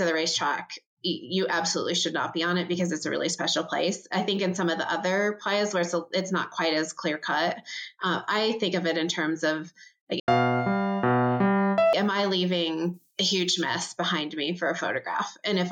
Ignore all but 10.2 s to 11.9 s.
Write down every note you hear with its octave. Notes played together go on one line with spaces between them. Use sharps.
B2 F5
G3
B2
G3
E5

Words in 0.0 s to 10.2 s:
of the racetrack you absolutely should not be on it because it's a really special place. I think in some of the other playas where it's, it's not quite as clear cut, uh, I think of it in terms of like,